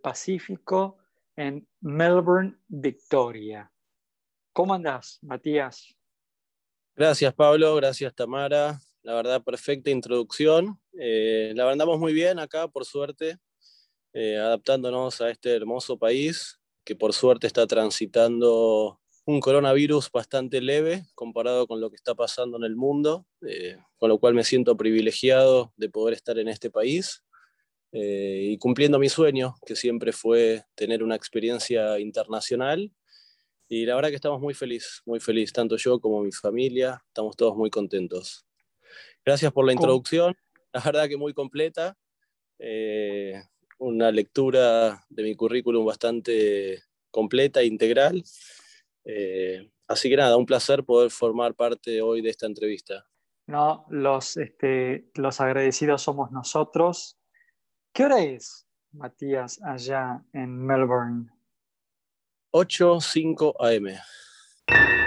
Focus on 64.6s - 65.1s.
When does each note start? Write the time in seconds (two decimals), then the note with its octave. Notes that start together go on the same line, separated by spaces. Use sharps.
64.68 E7
64.72 A#6
64.75 A6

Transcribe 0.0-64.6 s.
Pacífico en Melbourne, Victoria. ¿Cómo andás, Matías? Gracias, Pablo. Gracias, Tamara. La verdad, perfecta introducción. Eh, la andamos muy bien acá, por suerte, eh, adaptándonos a este hermoso país que por suerte está transitando un coronavirus bastante leve comparado con lo que está pasando en el mundo, eh, con lo cual me siento privilegiado de poder estar en este país. Eh, y cumpliendo mi sueño, que siempre fue tener una experiencia internacional. Y la verdad que estamos muy felices, muy felices, tanto yo como mi familia, estamos todos muy contentos. Gracias por la introducción, la verdad que muy completa, eh, una lectura de mi currículum bastante completa e integral. Eh, así que nada, un placer poder formar parte hoy de esta entrevista. No, los, este, los agradecidos somos nosotros. ¿Qué hora es, Matías, allá en Melbourne? 8.05 AM.